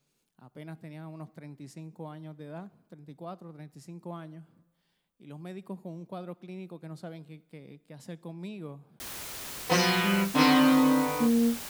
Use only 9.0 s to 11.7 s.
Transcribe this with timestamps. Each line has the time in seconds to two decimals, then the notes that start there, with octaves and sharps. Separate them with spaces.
9.70 B2 F3 F#3 B3
10.04 G3
10.35 D3 D#3 B3 C4
11.21 A#3